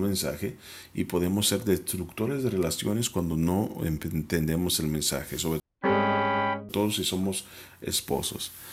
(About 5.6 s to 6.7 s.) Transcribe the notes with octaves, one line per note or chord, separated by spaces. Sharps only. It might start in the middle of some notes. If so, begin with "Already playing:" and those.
G#2 G3 G#3 C4 C#4 A4 G5 B5